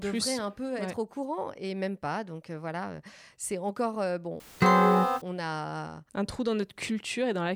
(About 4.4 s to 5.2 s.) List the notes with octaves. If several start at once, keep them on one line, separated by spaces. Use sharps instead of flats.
F#3 B3 C4 G#4 C5 C#5 C6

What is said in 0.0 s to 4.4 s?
devrait un peu être au courant, et même pas. Donc euh, voilà, c'est encore euh, bon,